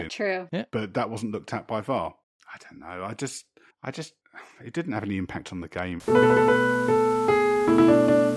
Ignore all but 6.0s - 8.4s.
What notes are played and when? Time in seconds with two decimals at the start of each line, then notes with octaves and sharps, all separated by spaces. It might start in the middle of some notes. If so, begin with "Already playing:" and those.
6.08 B2 A3 A4
6.15 B4
6.23 A4
6.30 B4
6.37 A4
6.48 B4
6.88 A4
7.28 G#4
7.68 B2 A3 E4
7.78 E4
7.88 D4
8.08 D4